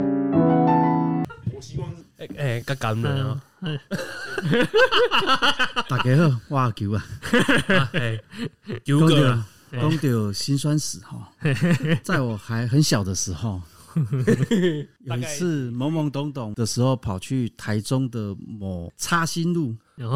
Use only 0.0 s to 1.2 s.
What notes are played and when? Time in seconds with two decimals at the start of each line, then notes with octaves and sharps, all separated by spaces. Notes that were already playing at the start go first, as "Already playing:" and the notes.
Already playing: C#3 G3 D4
0.33 E2 C#3 E3 B3 E5
0.50 F#5
0.67 A5
0.83 B5